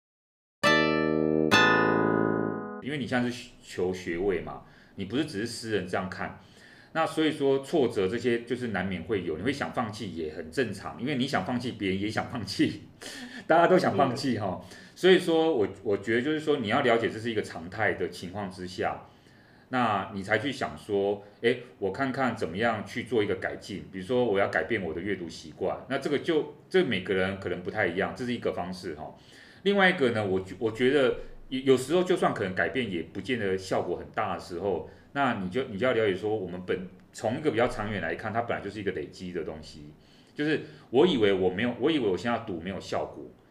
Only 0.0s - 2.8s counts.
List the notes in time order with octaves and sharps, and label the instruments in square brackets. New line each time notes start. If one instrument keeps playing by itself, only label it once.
[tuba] D#2 [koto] D5 E5 A5
[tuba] A1 [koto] G#3 B3 A5